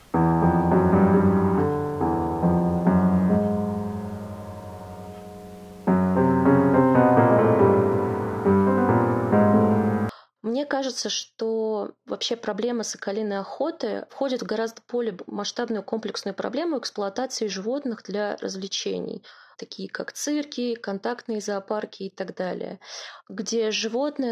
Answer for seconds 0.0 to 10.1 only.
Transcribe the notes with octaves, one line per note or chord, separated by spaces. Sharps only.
E2 E3
F2 F3
F#2 F#3
G2 G3
G2 G3
D3
E2 E3
F2 F3
F#2 F#3
G#2 G#3
F#2 F#3
C3 C4
C#3 C#4
C3 C4
B2 B3
A#2 A#3
G#3
A2 A3
G2 G3
G2 G3
C4
B3
A#2 A#3
G#2 G#3
A2 A3